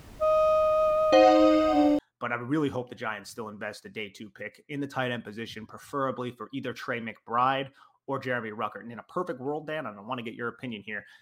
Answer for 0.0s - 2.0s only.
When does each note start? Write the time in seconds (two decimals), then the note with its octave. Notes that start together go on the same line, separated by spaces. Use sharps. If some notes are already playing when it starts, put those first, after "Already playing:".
0.21 D#5
1.12 D#4 C5 F#5
1.74 D4